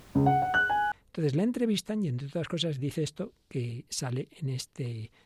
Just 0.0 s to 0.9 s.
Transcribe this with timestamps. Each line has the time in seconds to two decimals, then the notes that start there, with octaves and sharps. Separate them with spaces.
0.15 C#2
0.26 F#5
0.42 F#5
0.54 F#6
0.69 G#5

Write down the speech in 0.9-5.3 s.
Entonces le entrevistan y entre otras cosas dice esto que sale en este